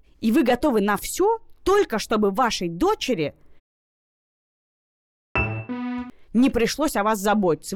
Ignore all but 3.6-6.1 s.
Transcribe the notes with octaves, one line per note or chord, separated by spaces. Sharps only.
A2 E7
B3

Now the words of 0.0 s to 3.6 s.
И вы готовы на все, только чтобы вашей дочери